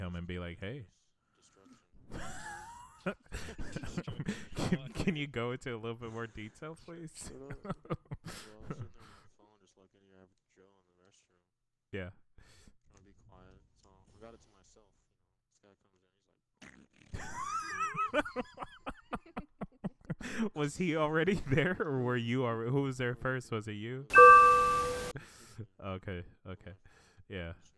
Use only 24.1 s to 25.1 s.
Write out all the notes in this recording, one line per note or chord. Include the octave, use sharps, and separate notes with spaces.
B4 D6 G6 E7